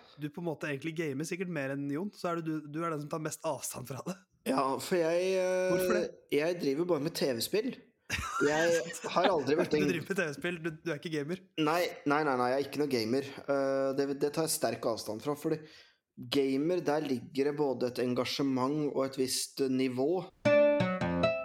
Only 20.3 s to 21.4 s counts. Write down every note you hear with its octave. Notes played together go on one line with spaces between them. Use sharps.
D4
F#3
F2
E5